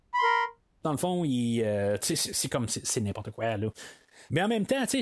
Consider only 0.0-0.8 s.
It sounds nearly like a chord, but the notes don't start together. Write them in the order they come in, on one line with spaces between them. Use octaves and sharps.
B5 C6 A#4